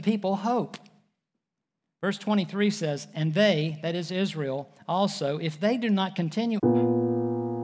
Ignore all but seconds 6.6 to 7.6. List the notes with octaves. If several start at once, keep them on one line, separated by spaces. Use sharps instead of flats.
A#2 B3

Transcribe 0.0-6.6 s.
people hope. Verse 23 says, And they, that is Israel, also, if they do not continue